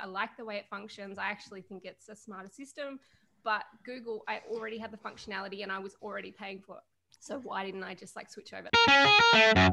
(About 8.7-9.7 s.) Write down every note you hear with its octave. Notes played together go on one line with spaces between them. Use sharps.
A#4
C#4
G#4
A#4
A3
F#2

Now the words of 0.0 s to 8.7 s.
I like the way it functions. I actually think it's a smarter system. But Google, I already had the functionality and I was already paying for it. So why didn't I just like switch over?